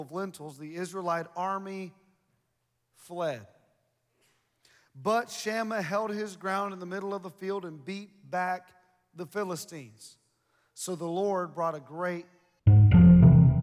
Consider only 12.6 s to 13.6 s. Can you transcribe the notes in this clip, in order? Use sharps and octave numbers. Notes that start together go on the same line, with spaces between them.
G#2
E1 F3
E1 C3 E3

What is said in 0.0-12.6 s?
of lentils. The Israelite army fled. But Shammah held his ground in the middle of the field and beat back the Philistines. So the Lord brought a great,